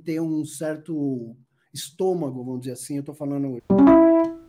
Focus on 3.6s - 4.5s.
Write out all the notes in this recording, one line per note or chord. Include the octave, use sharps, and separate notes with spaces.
G3
C#4
E4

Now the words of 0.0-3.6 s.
ter um certo estômago, vamos dizer assim, eu estou falando